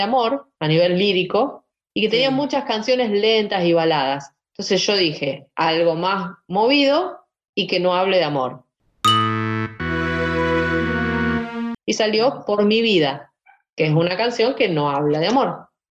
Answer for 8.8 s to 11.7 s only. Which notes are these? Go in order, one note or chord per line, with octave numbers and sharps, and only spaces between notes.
A2 D#6 F#7
E2 E4 F#4 B4
A#3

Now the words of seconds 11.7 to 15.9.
y salió Por mi vida, que es una canción que no habla de amor,